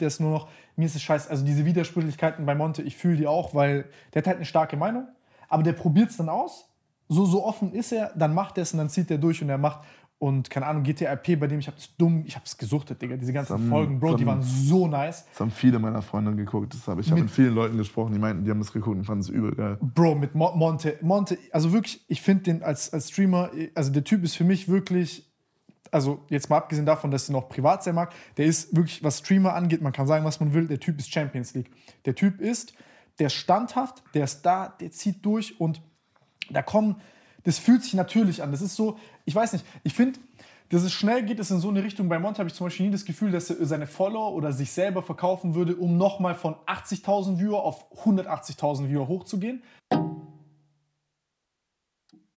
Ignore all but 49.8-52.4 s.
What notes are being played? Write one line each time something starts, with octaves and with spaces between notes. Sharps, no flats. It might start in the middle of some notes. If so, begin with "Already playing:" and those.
A1 D2 D#4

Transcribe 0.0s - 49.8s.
er es nur noch. Mir ist es scheiße. Also diese Widersprüchlichkeiten bei Monte, ich fühle die auch, weil der hat halt eine starke Meinung, aber der probiert es dann aus. So, so offen ist er, dann macht er es und dann zieht er durch und er macht. Und keine Ahnung, GTRP, bei dem ich hab's dumm, ich hab's gesuchtet, Digga. Diese ganzen haben, Folgen, Bro, die waren so nice. Das haben viele meiner Freunde geguckt. Das hab, ich habe mit vielen Leuten gesprochen, die meinten, die haben das geguckt und fanden es übel geil. Bro, mit Mo Monte. Monte, also wirklich, ich finde den als, als Streamer, also der Typ ist für mich wirklich, also jetzt mal abgesehen davon, dass er noch privat sein mag, der ist wirklich, was Streamer angeht, man kann sagen, was man will, der Typ ist Champions League. Der Typ ist, der ist standhaft, der ist da, der zieht durch und da kommen das fühlt sich natürlich an. Das ist so, ich weiß nicht, ich finde, dass es schnell geht, ist in so eine Richtung. Bei Monte habe ich zum Beispiel nie das Gefühl, dass er seine Follower oder sich selber verkaufen würde, um nochmal von 80.000 Viewer auf 180.000 Viewer hochzugehen.